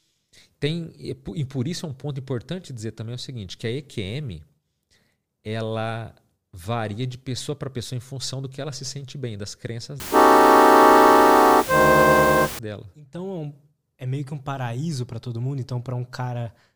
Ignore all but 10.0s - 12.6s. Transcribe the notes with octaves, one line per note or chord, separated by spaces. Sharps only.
B3 C#4 D#4 F#4 G4 A4
D2 D#3 C5